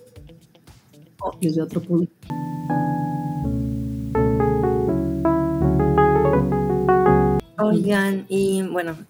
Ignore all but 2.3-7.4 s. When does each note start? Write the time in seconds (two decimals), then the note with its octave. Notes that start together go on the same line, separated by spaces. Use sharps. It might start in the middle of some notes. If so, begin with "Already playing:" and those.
Already playing: C#3 E3 B3 D4 A5
2.70 C#3 E3 B3 D4 G#5
3.42 C#2 B2 A3 C#4
4.15 C#2 B2 A3 C#4 A4
4.40 G#4
4.63 F#4
4.88 D2 C#3 F#3 C#4 E4
5.25 E4
5.61 D2 C#3 F#3 C#4 F#4
5.80 G#4
5.98 G#4
6.16 A4
6.25 C#5
6.33 C#2 C#3 F#3 B3 B4
6.52 G#4
6.70 F#4
6.89 F#4
7.06 C#2 C#3 F#3 B3 G#4